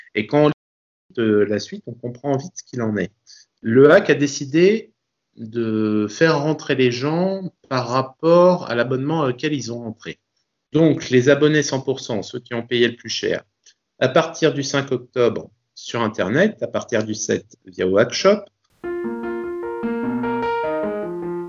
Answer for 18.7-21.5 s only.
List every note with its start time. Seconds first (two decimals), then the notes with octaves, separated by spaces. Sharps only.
18.84 F4
19.04 A#3
19.23 F4
19.44 F4
19.63 A#4
19.83 A#3
20.03 B2
20.23 A#4
20.42 A#4
20.63 D#4
20.83 G#3
21.03 F3
21.22 F3